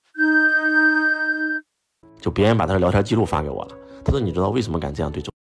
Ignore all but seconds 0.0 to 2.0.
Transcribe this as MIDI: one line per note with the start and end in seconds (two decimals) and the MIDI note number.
0.16 1.56 63
0.16 1.56 91